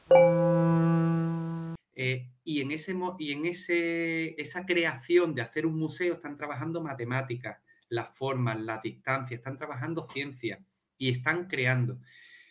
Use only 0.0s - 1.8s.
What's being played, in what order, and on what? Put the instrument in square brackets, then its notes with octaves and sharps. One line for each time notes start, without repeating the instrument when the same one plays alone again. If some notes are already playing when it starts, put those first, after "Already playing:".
[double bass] E3 [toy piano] C5 G#5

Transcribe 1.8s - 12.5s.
eh, y en, ese, y en ese, esa creación de hacer un museo están trabajando matemáticas, las formas, las distancias, están trabajando ciencia y están creando.